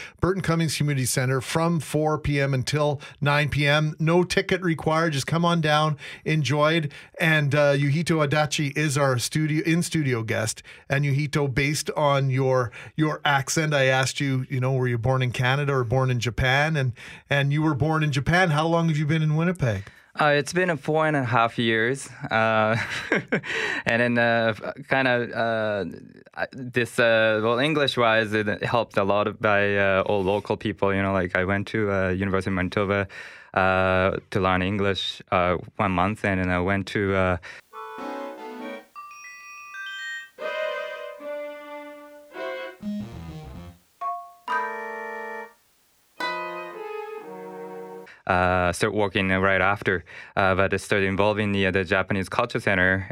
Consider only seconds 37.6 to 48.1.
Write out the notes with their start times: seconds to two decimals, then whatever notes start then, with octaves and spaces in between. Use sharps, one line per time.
37.73 A4 B4 C#6 D6 E6
37.98 B3 C#4 D#4 F#4 C5 C#5 G#5 E6
38.38 A3 B3 F5 A5 F#6
38.60 D#4 A#4 C#5 G5 C#6
38.96 D6
39.11 D#7
39.24 B6
39.41 D#7
39.58 E7
39.74 G6
39.86 G7
39.99 A#6
40.40 B4 C5 D5 D#5
41.19 D4
42.33 E4 F#4 C5
42.82 G#3
43.00 A#2
43.12 E2
43.28 D#3
43.43 C2
43.55 F2
44.01 F5 C#6
44.48 A3 A#4 D5 B5 D#6 G6
46.20 F3 B4 D#5
46.73 G#4 A4
47.22 D#3 F#3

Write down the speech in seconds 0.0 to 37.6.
Burton Cummings Community Center from 4 p.m. until 9 p.m. No ticket required. Just come on down, enjoy it. And uh, Yuhito Adachi is our studio in studio guest. And Yuhito, based on your your accent, I asked you, you know, were you born in Canada or born in Japan? And and you were born in Japan. How long have you been in Winnipeg? Uh, it's been four and a half years, uh, and then uh, kind of uh, this uh, well English wise it helped a lot by uh, all local people. You know, like I went to University of Manitoba to learn English one month, and then I went to.